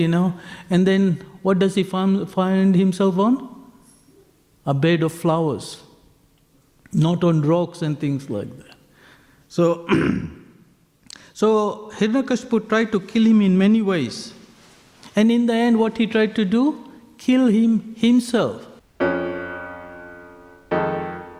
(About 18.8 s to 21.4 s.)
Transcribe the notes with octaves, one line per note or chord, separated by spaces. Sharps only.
F2 F3 C#4
F2 D#3 G#3 A4